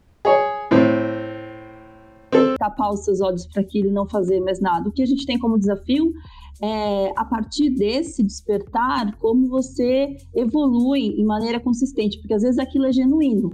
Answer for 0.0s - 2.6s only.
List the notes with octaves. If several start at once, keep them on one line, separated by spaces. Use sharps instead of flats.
G#4 C#5
A2 C4
C4 A4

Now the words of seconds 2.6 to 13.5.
tapar os seus olhos para aquilo e não fazer mais nada. O que a gente tem como desafio é, a partir desse despertar, como você evolui em maneira consistente, porque às vezes aquilo é genuíno,